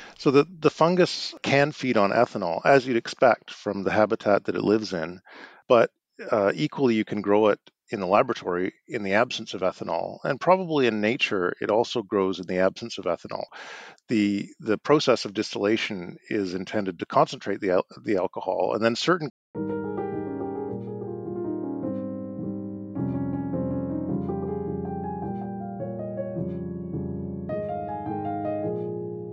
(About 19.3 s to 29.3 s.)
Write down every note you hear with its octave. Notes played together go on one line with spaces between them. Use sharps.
G#2 D#3 G3 A#4
A#4
G#4
G4
G#2 D#3 G3 D#4
C#4
G4
G#4
A#2 G3 A#4
G#4
G4
F4
A#2 G3 F4
F4
D#4
C#4
G#2 G3 C4
G#2 G3
F2 C3 G3 C#4
C#4
C#4
F2 C3 G3 C4
C#4
D#4
F2 C#3 G3 F4
G4
G4
G#4
F2 C#3 G3
G5
G#5
A#2 G3 G5
G5
F5
A#2 G3 C#5
D#5
C#5
F2 C#3 G3
F2 C#3 G3
G#2 D#3 G#3 D#5
F5
G#5
G#2 D#3 G#3 G5
F5
D#5
A#2 F3 G#3 G#4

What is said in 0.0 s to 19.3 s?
So, the, the fungus can feed on ethanol, as you'd expect from the habitat that it lives in, but uh, equally, you can grow it in the laboratory in the absence of ethanol, and probably in nature, it also grows in the absence of ethanol. The, the process of distillation is intended to concentrate the, the alcohol, and then certain